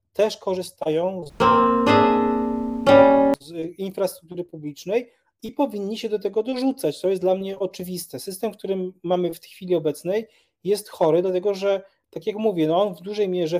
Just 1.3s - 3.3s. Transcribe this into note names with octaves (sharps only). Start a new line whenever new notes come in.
A#3 C4
D4 G#4 D#5 E5
G3 C#4